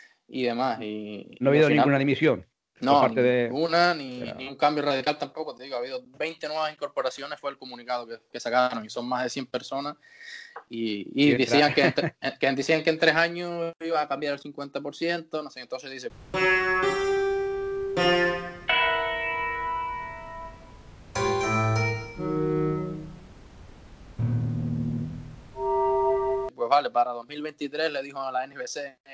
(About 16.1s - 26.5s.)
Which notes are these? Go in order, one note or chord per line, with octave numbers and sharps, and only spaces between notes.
F#3
G4
F3
E4 A#4 B4 E5 F#5
F4 G4 B4 C#5
A2 G5
A#4
D#3 F#3
D#1 A#2 D#3 B3
G4 E5 A#5